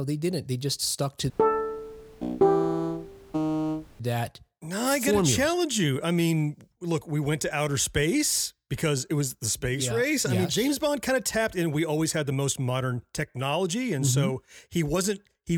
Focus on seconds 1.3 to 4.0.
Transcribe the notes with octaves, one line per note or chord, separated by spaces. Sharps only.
A4
B1
E3 G4
D#3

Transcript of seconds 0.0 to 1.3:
they didn't. They just stuck to